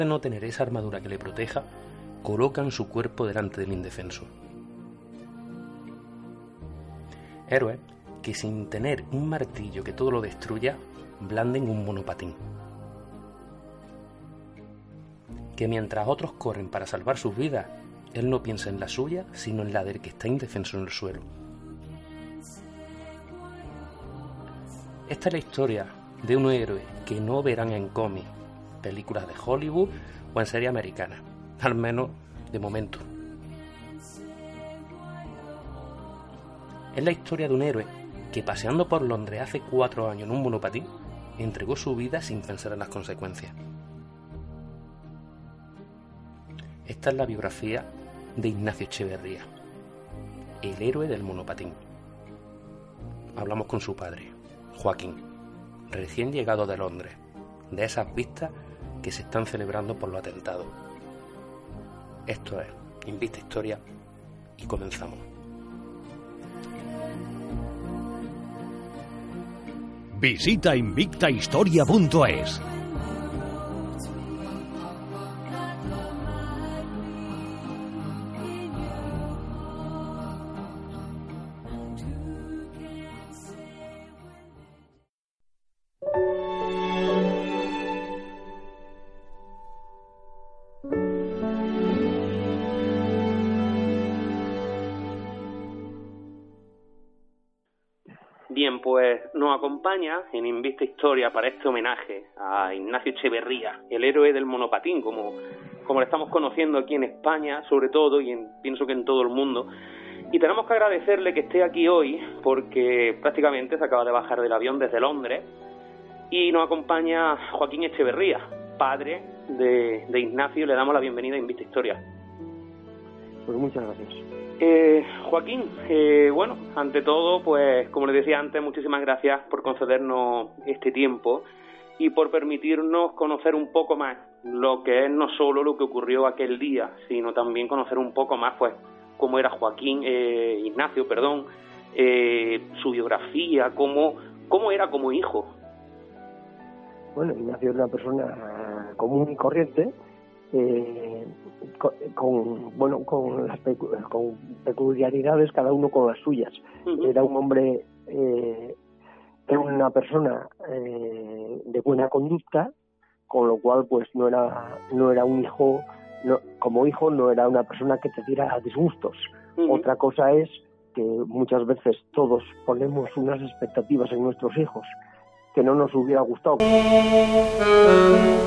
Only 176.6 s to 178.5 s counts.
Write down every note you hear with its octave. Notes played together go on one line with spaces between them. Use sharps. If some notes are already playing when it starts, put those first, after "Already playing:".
Already playing: A3
G#3
F#3
A3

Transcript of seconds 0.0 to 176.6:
de no tener esa armadura que le proteja, colocan su cuerpo delante del indefenso. Héroes que sin tener un martillo que todo lo destruya, blanden un monopatín. Que mientras otros corren para salvar sus vidas, él no piensa en la suya, sino en la del que está indefenso en el suelo. Esta es la historia de un héroe que no verán en cómics, películas de Hollywood o en serie americana al menos de momento. Es la historia de un héroe que paseando por Londres hace cuatro años en un monopatín, entregó su vida sin pensar en las consecuencias. Esta es la biografía de Ignacio Echeverría, el héroe del monopatín. Hablamos con su padre, Joaquín, recién llegado de Londres, de esas vistas que se están celebrando por los atentados esto es Invista Historia y comenzamos. Visita invictahistoria.es en Invista Historia para este homenaje a Ignacio Echeverría, el héroe del monopatín, como, como le estamos conociendo aquí en España, sobre todo, y pienso que en todo el mundo. Y tenemos que agradecerle que esté aquí hoy, porque prácticamente se acaba de bajar del avión desde Londres, y nos acompaña Joaquín Echeverría, padre de, de Ignacio, le damos la bienvenida a Invista Historia. Pues muchas gracias. Eh, Joaquín, eh, bueno, ante todo, pues como le decía antes, muchísimas gracias por concedernos este tiempo y por permitirnos conocer un poco más lo que es no solo lo que ocurrió aquel día, sino también conocer un poco más, pues, cómo era Joaquín, eh, Ignacio, perdón, eh, su biografía, cómo, cómo era como hijo. Bueno, Ignacio es una persona común y corriente, eh, con, bueno con las con peculiaridades cada uno con las suyas. Era un hombre eh, era una persona eh, de buena conducta con lo cual pues no era no era un hijo no, como hijo no era una persona que te diera disgustos. Otra cosa es que muchas veces todos ponemos unas expectativas en nuestros hijos que no nos hubiera gustado